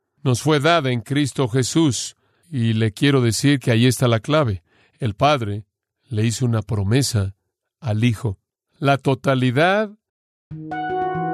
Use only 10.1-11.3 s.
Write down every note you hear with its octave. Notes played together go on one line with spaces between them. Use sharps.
D#3
F#5
F#4
F4
E3